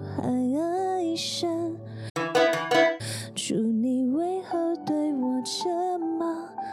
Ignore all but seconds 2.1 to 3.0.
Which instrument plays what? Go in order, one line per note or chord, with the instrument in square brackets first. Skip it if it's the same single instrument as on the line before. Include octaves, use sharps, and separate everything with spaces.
[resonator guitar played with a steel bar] E3
B3 E4
E3
B3 E4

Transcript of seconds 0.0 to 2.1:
海爱深。